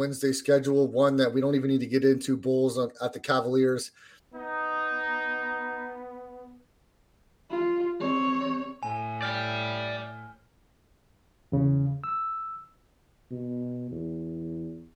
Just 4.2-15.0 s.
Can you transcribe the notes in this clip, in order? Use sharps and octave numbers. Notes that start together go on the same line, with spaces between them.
B3 D#4
F4
C4 C#5
A2 G#5
D5 G5 F6 G6
E2 C#3
E6
B2
E2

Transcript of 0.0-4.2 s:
Wednesday's schedule. One that we don't even need to get into Bulls at the Cavaliers.